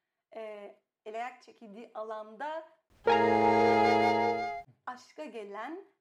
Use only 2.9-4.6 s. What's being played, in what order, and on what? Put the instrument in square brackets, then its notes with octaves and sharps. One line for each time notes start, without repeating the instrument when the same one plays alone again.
[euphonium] A2 [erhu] G#4 [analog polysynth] A#4 G#5 A#5 [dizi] F5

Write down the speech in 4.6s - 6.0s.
aşka gelen